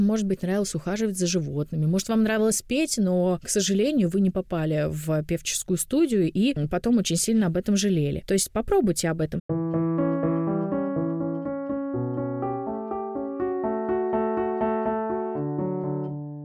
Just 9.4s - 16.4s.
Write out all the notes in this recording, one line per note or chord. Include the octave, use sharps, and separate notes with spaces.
E3
E3
C#4
E3
G3
C#4
E3
C#4
C#4
C#4
B2
C#4
G4
A3
G4
C#4
F#4
A3
F#4
A3
F#4
A3
A3
F#4
D3
F#3
D3
D3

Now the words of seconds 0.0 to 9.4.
может быть, нравилось ухаживать за животными, может, вам нравилось петь, но, к сожалению, вы не попали в певческую студию и потом очень сильно об этом жалели. То есть попробуйте об этом